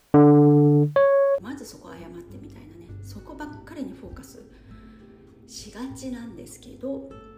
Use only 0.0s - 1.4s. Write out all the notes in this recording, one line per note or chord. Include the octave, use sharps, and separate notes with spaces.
D3
C#5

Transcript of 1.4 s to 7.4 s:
まずそこ謝ってみたいなね。そこばっかりにフォーカスしがちなんですけど